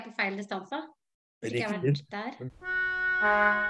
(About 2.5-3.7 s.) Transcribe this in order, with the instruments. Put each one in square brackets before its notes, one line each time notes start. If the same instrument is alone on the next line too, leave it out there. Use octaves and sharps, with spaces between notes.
[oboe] F#4
[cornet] G#3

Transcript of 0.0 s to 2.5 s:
på feil distanse? Ikke jeg Riktig. vært der?